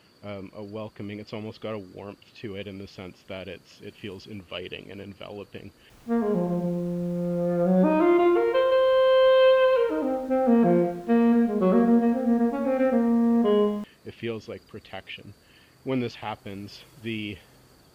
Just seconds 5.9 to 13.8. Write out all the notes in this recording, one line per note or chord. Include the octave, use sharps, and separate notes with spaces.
A#3
G#3
F3
F3
F3
F#3
D#4
F4
F4
A#4
C5
C5
A#4
D#4
C4
C4
A#3
F3
A#3
A#3
G#3
F#3
A#3
A#3
A#3
C4
A#3
A#3
C#4
C4
C4
A#3
G#3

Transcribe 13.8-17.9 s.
It feels like protection, when this happens, the